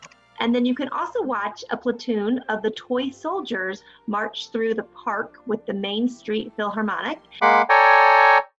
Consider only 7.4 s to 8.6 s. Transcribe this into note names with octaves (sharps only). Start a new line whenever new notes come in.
G#3 A#3 F#5 B5 C6 D6
A4 C#5 D5 G5 G#5 A#5